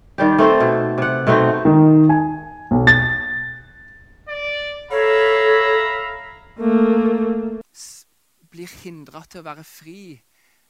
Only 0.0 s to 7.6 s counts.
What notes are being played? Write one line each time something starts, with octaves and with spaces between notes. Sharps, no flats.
D#3 G3 G4
A3 C4 A4 C5
B2
C3 F#5
B2 A3 C4 D#4
D#3
G#5
B1
A6
D5
A4 C#5 E5 F5 A#5 B5
A3 A#3